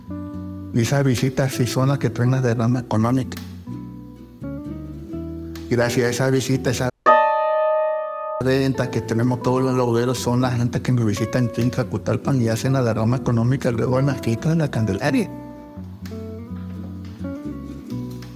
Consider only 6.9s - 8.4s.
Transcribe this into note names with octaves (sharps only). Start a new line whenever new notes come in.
D5 D#5 A5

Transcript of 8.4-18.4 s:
venta que tenemos todos los lauderos, son la gente que nos visitan en Tlacotalpan y hacen la derrama económica luego en la fiesta de la Candelaria.